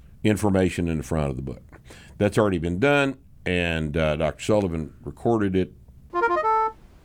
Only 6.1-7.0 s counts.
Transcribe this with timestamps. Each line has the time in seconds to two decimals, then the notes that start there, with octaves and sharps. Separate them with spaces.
6.14 F4
6.21 A#4
6.29 F4
6.36 D#5
6.43 A4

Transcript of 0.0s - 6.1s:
information in the front of the book. That's already been done, and uh, Dr. Sullivan recorded it.